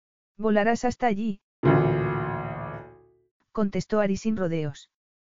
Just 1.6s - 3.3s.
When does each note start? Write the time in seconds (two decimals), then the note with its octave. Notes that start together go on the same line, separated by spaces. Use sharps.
1.63 A1 D2 A#2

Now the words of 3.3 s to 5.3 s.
contestó Ari sin rodeos.